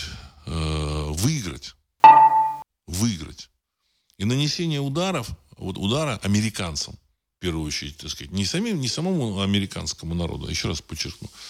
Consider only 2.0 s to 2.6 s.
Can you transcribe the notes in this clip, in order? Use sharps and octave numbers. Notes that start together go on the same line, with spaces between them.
A5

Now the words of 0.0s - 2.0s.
э, выиграть